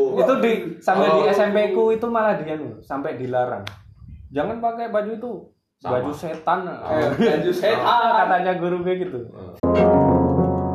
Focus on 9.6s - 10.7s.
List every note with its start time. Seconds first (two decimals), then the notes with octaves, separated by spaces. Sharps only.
9.63 F2 G#3
9.78 F#3 A#3
9.93 C#3 B3
10.08 F2 C#4
10.23 C#3
10.38 F#3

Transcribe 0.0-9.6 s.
Itu di sampai di Oh. SMP ku itu malah dia sampai dilarang. Jangan pakai baju itu. Sama. Baju setan. Eh, baju setan. Ah, katanya guru gue gitu.